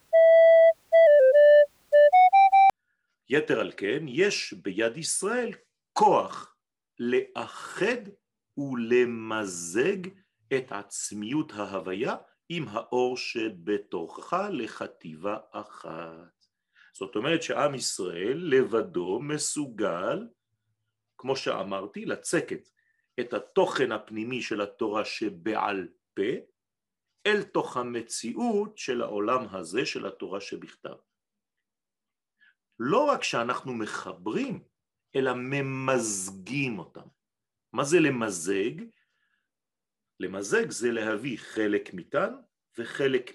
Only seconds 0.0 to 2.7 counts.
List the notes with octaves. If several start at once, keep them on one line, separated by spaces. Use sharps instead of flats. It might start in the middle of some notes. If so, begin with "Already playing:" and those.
E5
E5
D5
C5
D5
D5
F#5
G5
G5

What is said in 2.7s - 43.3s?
יתר על כן, יש ביד ישראל כוח לאחד ולמזג את עצמיות ההוויה עם האור שבתוכך לחטיבה אחת. זאת אומרת שעם ישראל לבדו מסוגל, כמו שאמרתי, לצקת את התוכן הפנימי של התורה שבעל פה אל תוך המציאות של העולם הזה של התורה שבכתב. לא רק שאנחנו מחברים, אלא ממזגים אותם. מה זה למזג? למזג זה להביא חלק מכאן וחלק